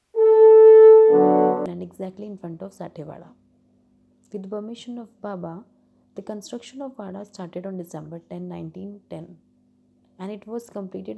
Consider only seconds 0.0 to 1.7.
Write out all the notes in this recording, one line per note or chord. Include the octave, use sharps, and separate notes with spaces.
A4
D3 F#3 B3 D4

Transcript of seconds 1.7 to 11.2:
land exactly in front of Sathewada. With the permission of Baba, the construction of Vada started on December 10, 1910 and it was completed